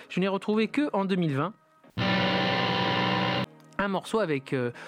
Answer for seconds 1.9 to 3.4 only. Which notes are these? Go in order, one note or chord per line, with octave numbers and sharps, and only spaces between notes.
B1 G3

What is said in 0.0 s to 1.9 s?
Je n'ai retrouvé que en 2020